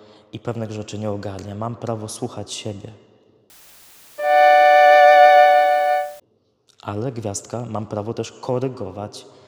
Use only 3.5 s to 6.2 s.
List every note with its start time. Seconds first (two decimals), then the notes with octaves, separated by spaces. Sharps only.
4.23 D5 F#5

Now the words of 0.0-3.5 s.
i pewnych rzeczy nie ogarnia, mam prawo słuchać siebie.